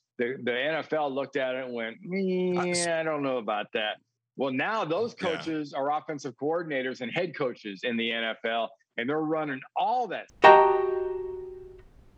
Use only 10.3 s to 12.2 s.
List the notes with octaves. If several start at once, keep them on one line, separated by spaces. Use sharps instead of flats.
F#4 G4 D#5 G5 A5 A#5